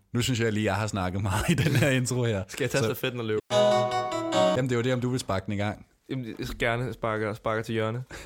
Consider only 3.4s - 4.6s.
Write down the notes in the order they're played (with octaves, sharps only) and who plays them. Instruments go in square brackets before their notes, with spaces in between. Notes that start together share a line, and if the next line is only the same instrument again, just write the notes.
[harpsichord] B2 G#3 B3 G#4
F#4
F#4
E4
F#3 C#4 D#4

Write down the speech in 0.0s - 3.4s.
Nu synes jeg lige, jeg har snakket meget i den her intro her. Skal jeg tage stafetten og løbe?